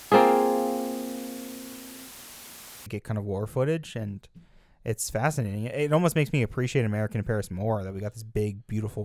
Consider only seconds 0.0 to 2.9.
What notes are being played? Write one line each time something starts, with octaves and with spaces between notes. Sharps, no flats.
A#3 C4 F4 G#4